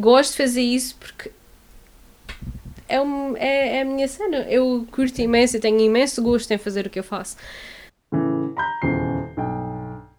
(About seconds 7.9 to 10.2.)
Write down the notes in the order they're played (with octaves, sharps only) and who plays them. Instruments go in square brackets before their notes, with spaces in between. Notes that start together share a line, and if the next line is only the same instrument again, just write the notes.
[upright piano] A2 C#3 E3
A#5 B5 G6
D#1 E2 C#3 C7
B1 G2 G5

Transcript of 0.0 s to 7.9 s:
Gosto de fazer isso porque. É, um, é, é a minha cena. Eu curto imenso, eu tenho imenso gosto em fazer o que eu faço.